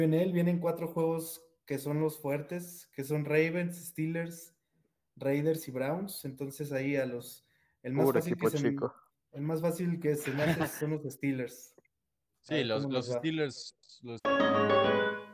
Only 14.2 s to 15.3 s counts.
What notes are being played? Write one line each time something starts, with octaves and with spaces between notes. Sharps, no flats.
C#4 C#5
G#2 D#5
G#3 C#5
G4 C#5
G#3 B4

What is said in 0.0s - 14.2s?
en él. Vienen cuatro juegos que son los fuertes, que son Ravens, Steelers, Raiders y Browns. Entonces ahí a los... El más, fácil que se, chico. el más fácil que se me hace son los Steelers. Sí, ver los, los. Steelers, los